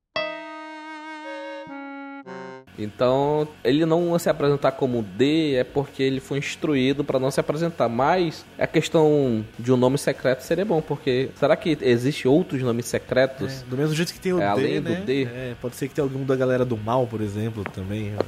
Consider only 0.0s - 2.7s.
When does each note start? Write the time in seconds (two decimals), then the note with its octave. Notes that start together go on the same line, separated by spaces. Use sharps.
0.16 D#4 D#5 E5
1.24 C#5
1.68 C#4
2.25 C3 F#3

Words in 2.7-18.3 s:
Então, ele não se apresentar como D é porque ele foi instruído para não se apresentar. Mas a questão de um nome secreto seria bom, porque será que existe outros nomes secretos? É, do mesmo jeito que tem o é, D, além né? do D. É, pode ser que tenha algum da galera do mal, por exemplo, também.